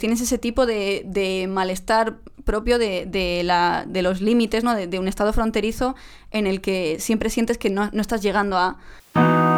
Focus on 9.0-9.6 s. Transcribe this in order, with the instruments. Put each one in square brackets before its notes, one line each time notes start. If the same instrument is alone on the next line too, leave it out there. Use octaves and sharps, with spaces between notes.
[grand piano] E3 B3 F#4 [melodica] D#4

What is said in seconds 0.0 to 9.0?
tienes ese tipo de, de malestar propio de, de, la, de los límites, ¿no? De, un estado fronterizo en el que siempre sientes que no, no estás llegando a